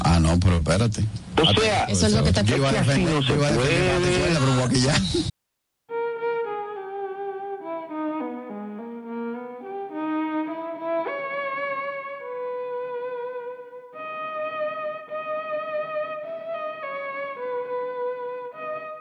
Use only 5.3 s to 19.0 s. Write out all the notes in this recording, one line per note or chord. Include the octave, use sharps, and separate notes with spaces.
A#4
A#4
G#4
G4
E4
D#4
B3
G#3
A#3
A#3
B3
G4
D#4
E4
E4
C#5
B4
D#5
D#5
E5
D#5
C#5
B4
B4
D#5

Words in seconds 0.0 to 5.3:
Ah, no, pero espérate. O sea, Eso es lo que te Yo iba a defender, no yo iba a defender.